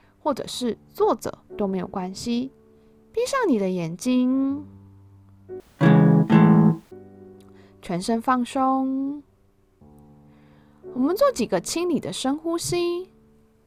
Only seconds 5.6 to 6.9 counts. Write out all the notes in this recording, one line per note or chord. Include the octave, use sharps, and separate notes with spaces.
C#3 E3 G#3
A2 E3 G#3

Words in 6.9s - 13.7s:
全身放松。我们做几个清理的深呼吸。